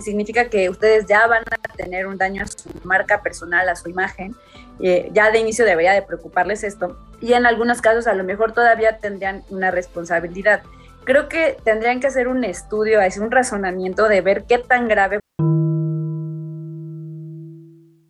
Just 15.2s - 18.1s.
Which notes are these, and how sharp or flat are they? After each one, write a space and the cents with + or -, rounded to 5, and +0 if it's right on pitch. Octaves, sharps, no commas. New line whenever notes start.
D#3 +0 E4 +15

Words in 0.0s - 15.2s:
Significa que ustedes ya van a tener un daño a su marca personal, a su imagen. Eh, ya de inicio debería de preocuparles esto. Y en algunos casos, a lo mejor todavía tendrían una responsabilidad. Creo que tendrían que hacer un estudio, hacer un razonamiento de ver qué tan grave